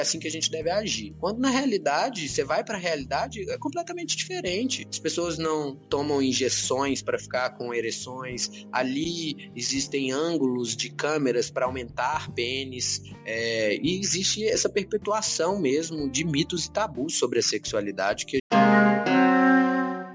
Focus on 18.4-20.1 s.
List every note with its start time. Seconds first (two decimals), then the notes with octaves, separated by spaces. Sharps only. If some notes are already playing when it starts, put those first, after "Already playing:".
18.52 C3 G#3 A#3
19.06 F#3 C4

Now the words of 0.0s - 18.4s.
é assim que a gente deve agir. Quando na realidade, você vai para a realidade, é completamente diferente. As pessoas não tomam injeções para ficar com ereções. Ali existem ângulos de câmeras para aumentar pênis. É, e existe essa perpetuação mesmo de mitos e tabus sobre a sexualidade que a